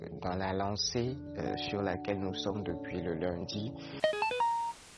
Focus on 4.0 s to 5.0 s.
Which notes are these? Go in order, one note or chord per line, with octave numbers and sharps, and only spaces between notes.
D#5
G#4
A5
B4
A#5